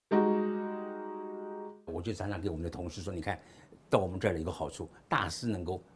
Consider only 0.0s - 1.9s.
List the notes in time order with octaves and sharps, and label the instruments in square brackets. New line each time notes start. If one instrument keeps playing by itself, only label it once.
[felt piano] G3 G#3 D#4 F#4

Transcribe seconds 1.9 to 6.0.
我就常常给我们的同事说，你看到我们这儿的一个好处，大师能够。